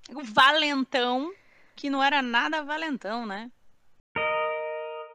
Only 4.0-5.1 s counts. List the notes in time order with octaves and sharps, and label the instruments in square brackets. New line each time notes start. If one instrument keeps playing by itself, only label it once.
[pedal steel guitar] A#4 D#5